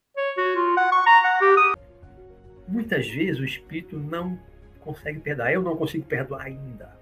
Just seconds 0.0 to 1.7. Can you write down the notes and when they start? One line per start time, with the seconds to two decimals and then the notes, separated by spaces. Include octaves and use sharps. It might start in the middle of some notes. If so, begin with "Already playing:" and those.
0.17 C#5
0.38 F#4
0.56 F4
0.77 F#5
0.92 C#6
1.06 A#5
1.24 F#5
1.41 G4
1.57 D#6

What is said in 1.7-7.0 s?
Muitas vezes o espírito não consegue perdoar. Eu não consigo perdoar ainda.